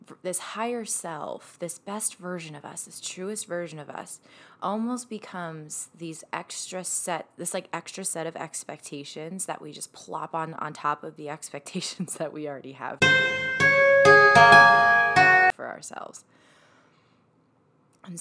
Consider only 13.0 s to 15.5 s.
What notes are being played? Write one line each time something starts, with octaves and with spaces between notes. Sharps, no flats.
C5
C#5
G#4
A#3
G#5
F#4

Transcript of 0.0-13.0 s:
this higher self, this best version of us, this truest version of us, almost becomes these extra set, this like extra set of expectations that we just plop on on top of the expectations that we already have